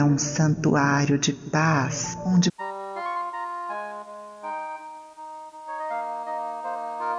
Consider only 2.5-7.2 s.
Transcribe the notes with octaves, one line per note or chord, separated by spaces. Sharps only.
G3 A#5
F4 C6
C#6
C6
F4 A#5
G#3 G#5
G#3
D#4 G5
D#4
D#4
D#4
C#5
D#5
A#3 F5
D#4 D#5
A#3 C5
F4 A#4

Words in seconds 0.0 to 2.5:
um santuário de paz onde